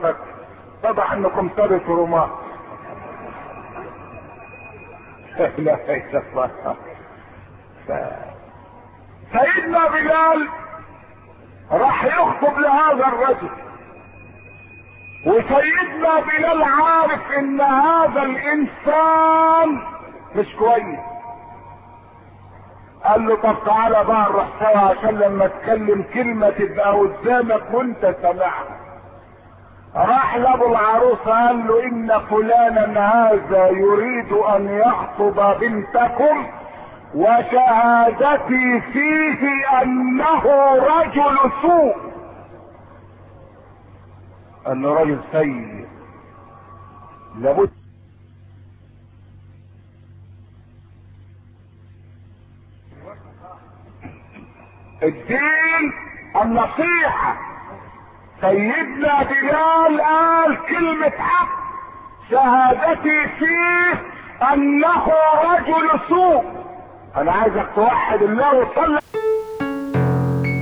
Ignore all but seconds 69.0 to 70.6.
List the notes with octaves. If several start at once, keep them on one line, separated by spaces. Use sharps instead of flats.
A4
C#4
F1
C#7